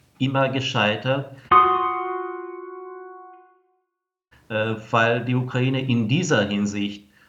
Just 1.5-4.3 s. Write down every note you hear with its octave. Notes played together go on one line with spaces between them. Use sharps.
F4 F#4 F#5 C6 D#6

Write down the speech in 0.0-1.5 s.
immer gescheitert,